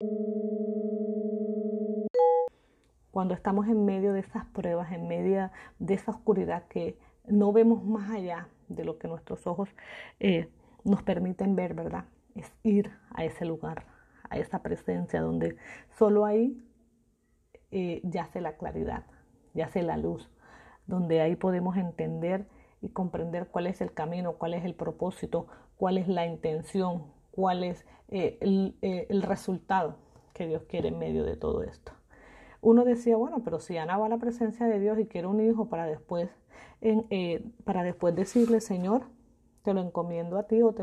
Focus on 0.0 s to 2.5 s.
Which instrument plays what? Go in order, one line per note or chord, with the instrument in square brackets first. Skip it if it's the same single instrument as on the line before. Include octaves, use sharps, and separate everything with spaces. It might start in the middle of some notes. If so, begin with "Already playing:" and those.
[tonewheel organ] G#3 A3
[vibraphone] B4 G#5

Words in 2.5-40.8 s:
Cuando estamos en medio de esas pruebas, en medio de esa oscuridad que no vemos más allá de lo que nuestros ojos eh, nos permiten ver, ¿verdad? Es ir a ese lugar, a esa presencia donde solo ahí eh, yace la claridad, yace la luz, donde ahí podemos entender y comprender cuál es el camino, cuál es el propósito, cuál es la intención, cuál es eh, eh, el, resultado que Dios quiere en medio de todo esto. Uno decía, bueno, pero si Ana va a la presencia de Dios y quiere un hijo para después, para después decirle, Señor, te lo encomiendo a ti o te